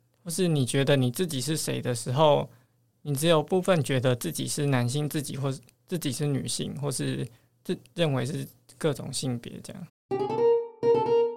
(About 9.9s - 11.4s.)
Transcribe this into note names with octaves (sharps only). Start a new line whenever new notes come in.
G4
G#4
A4
A#4
A#4
A4
A#4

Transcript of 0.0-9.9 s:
或是你觉得你自己是谁的时候，你只有部分觉得自己是男性，自己或是自己是女性，或是自认为是各种性别这样。